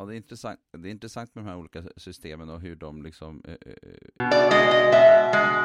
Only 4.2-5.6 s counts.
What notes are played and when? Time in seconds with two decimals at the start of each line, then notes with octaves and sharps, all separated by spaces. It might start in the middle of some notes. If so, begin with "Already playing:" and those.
Already playing: B2
4.31 D5
4.51 G#3 D#5
4.71 D#5
4.92 B2 E5
5.33 G#3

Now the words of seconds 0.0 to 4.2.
Ja, det är, intressant, det är intressant med de här olika systemen och hur de liksom, eh, eh,